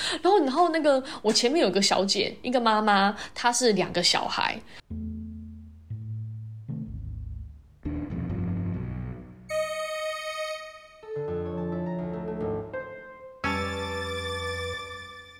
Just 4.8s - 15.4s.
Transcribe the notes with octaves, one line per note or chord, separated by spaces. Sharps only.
E2 A3
A2
C3 D#3 A3
G#1 D2
D#1 D#2 D4
C2 F2 B2
F1 G2 F3
B1
D#5 C#7
A4
D3
F2
C#5
A5
E4
A#5
D2
A3
A3
G#1
C5
F2 G3 C#4 B4 A5 D6 E6 A6